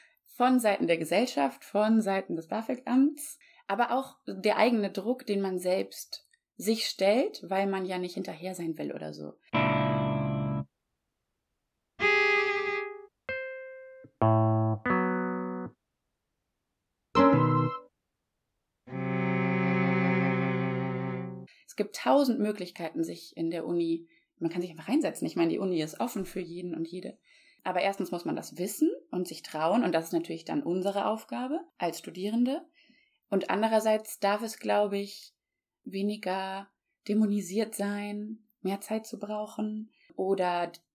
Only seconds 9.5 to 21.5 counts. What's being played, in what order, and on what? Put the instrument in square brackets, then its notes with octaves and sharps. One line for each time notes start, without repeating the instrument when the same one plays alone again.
[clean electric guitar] C#2 A#2 D4 E4
[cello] G4 G#4
[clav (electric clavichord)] C5
A2
F#3 B3
[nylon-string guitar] C#4 D4 A#4 [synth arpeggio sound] C6 E6
[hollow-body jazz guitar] B2 D#3 [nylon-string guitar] B4
[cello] C3 F#3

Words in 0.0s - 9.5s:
von Seiten der Gesellschaft, von Seiten des BAföG-Amts, aber auch der eigene Druck, den man selbst sich stellt, weil man ja nicht hinterher sein will oder so.